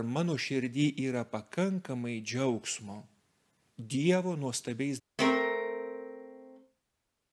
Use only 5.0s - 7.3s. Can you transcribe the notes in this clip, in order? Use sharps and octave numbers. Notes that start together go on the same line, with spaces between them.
A3 C4 A#4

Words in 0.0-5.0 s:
mano širdį yra pakankamai džiaugsmo Dievo nuostabiais